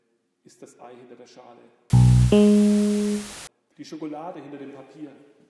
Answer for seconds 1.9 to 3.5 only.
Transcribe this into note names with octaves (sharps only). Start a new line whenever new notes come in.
B1
G#3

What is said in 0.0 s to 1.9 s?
ist das Ei hinter der Schale,